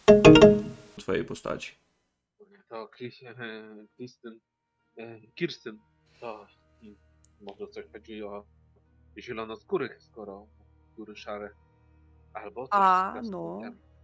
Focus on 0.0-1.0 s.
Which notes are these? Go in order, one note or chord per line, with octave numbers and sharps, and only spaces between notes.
G#3
D#3 G#4
A#4
G#3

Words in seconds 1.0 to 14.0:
twojej postaci. To Kris- e, e, Kirstyn, to może coś chodzi o zielonoskórych, skoro góry szare. Albo coś A, z krasnoludami.